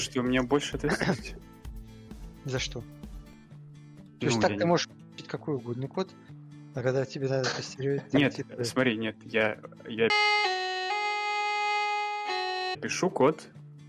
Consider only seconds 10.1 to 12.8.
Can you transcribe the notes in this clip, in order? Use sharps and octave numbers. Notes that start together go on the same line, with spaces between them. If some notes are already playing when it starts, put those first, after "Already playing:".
Already playing: G#4
F#4
G#4
F#4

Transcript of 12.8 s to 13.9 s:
пишу код,